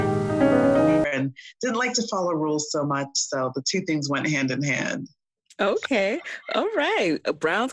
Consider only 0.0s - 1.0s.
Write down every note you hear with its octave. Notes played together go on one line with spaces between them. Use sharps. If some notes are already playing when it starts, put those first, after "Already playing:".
Already playing: A#1 G#2 D#3 G4
D#4
C#4
B3
C#4
C#2 C#3 E3 D#4